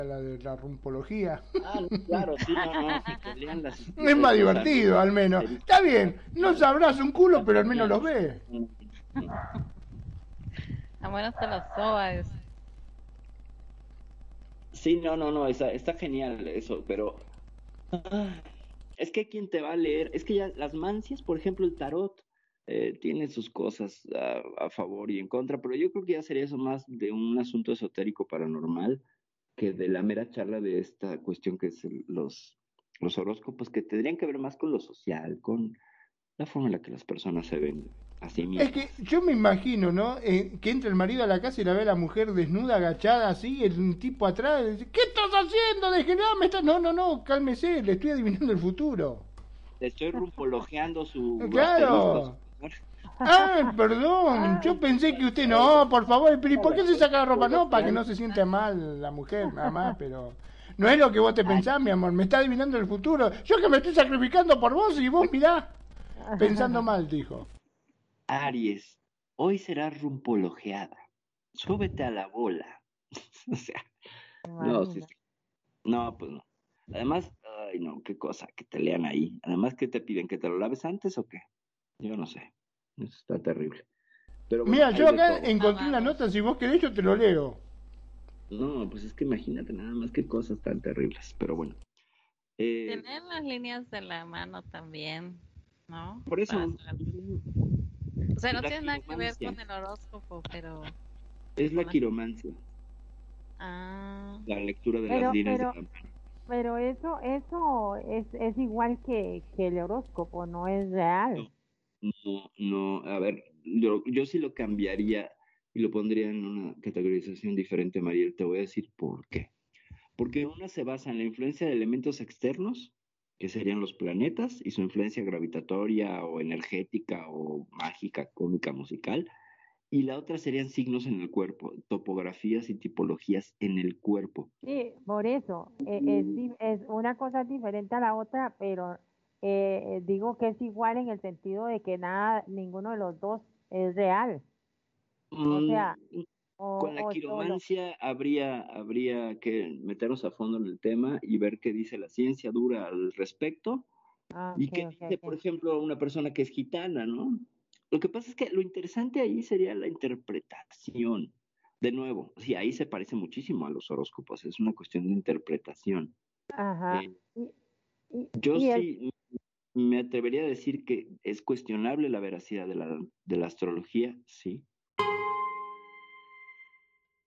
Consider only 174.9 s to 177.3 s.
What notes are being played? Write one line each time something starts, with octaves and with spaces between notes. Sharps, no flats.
G#4 C6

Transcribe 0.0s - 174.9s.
la de la rumpología. Ah, claro, sí, no, no, Es más divertido, al menos. Está bien, no sabrás un culo, pero al menos lo ves. A menos te lo sobas. Sí, no, no, no, está, está genial eso, pero ah, es que quien te va a leer, es que ya las mancias, por ejemplo, el tarot eh, tiene sus cosas a, favor y en contra, pero yo creo que ya sería eso más de un asunto esotérico paranormal que de la mera charla de esta cuestión que es los, los horóscopos, que tendrían que ver más con lo social, con la forma en la que las personas se ven a sí mismas. Es que yo me imagino, ¿no? Eh, que entra el marido a la casa y la ve a la mujer desnuda, agachada, así, el tipo atrás, dice, ¿qué estás haciendo? Degenerado, me está... No, no, no, cálmese, le estoy adivinando el futuro. Le estoy rumpologeando su... Claro. Ah, perdón, yo pensé que usted no, por favor, pero ¿y por qué se saca la ropa? No, para que no se siente mal la mujer, nada más, pero no es lo que vos te pensás, mi amor, me está adivinando el futuro. Yo que me estoy sacrificando por vos y vos mirá. Pensando mal, dijo. Aries, hoy será rumpologeada. Súbete a la bola. o sea, no, no, pues no. Además, ay no, qué cosa, que te lean ahí. Además, ¿qué te piden? ¿Que te lo laves antes o qué? Yo no sé. Eso está terrible. Pero Mira, yo acá encontré una nota, si vos querés yo te lo leo. No, pues es que imagínate nada más qué cosas tan terribles, pero bueno. Eh, Tener las líneas de la mano también. ¿No? Por eso. O sea, no tiene nada que ver con el horóscopo, pero. Es la quiromancia. Ah. La lectura de las líneas pero, de Pero eso, eso es, es igual que, que el horóscopo, no es real. No, no, a ver, yo, yo sí lo cambiaría y lo pondría en una categorización diferente, Mariel. Te voy a decir por qué. Porque una se basa en la influencia de elementos externos que serían los planetas y su influencia gravitatoria o energética o mágica, cómica, musical. Y la otra serían signos en el cuerpo, topografías y tipologías en el cuerpo. Sí, por eso. Eh, es, una cosa diferente a la otra, pero eh, digo que es igual en el sentido de que nada, ninguno de los dos es real. o mm, con la quiromancia habría, habría que meternos a fondo en el tema y ver qué dice la ciencia dura al respecto. Ah, y qué dice, por ejemplo, una persona que es gitana, ¿no? Lo que pasa es que lo interesante ahí sería la interpretación. De nuevo, sí, ahí se parece muchísimo a los horóscopos, es una cuestión de interpretación. Ajá. Eh, yo sí me atrevería a decir que es cuestionable la veracidad de la, de la astrología, sí,